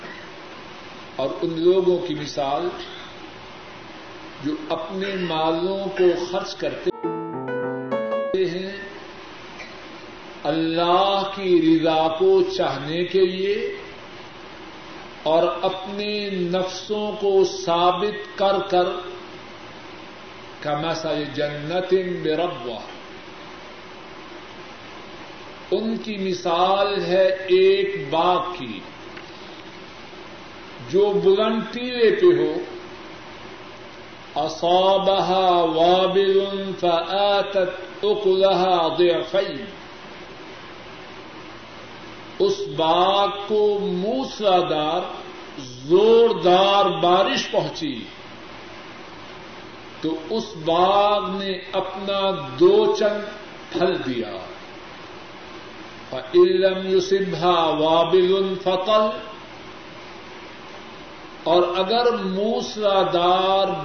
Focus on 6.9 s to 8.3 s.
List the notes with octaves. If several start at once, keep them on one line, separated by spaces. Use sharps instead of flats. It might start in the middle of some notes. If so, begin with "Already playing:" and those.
Already playing: A4 A#4
E3 A4
C3
B4
C3
A3 C#5
C#5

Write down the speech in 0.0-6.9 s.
اور ان لوگوں کی مثال جو اپنے مالوں کو خرچ کرتے